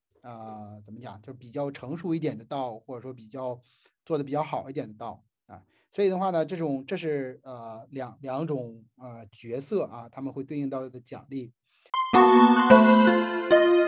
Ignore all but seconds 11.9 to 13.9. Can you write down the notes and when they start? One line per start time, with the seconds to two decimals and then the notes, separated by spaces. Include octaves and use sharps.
11.94 C6
12.13 A#3 B3 F#4 A5 C#6
12.56 C6 F#6
12.70 A3 C5 B5 F#6
13.07 F4
13.51 F4 D#5